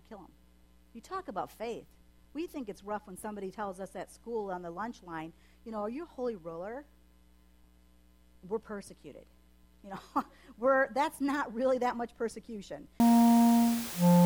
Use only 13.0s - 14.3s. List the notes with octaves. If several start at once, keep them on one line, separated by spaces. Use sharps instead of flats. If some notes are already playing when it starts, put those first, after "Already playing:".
Already playing: A#3
F3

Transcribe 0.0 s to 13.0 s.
to kill him. You talk about faith. We think it's rough when somebody tells us at school on the lunch line, you know, are you a holy roller? We're persecuted. You know, we're, that's not really that much persecution.